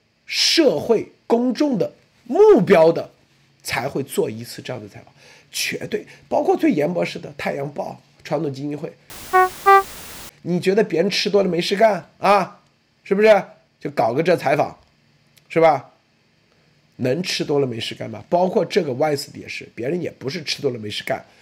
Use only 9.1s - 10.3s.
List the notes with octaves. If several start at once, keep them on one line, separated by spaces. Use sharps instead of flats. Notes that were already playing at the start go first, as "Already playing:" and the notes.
F#4
G4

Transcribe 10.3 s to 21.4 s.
你觉得别人吃多了没事干啊？是不是？就搞个这采访，是吧？能吃多了没事干吗？包括这个 Wise 也是，别人也不是吃多了没事干，